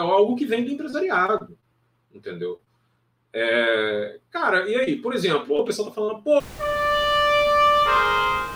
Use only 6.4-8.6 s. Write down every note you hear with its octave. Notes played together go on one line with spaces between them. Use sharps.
D5
G#4 A#4 C5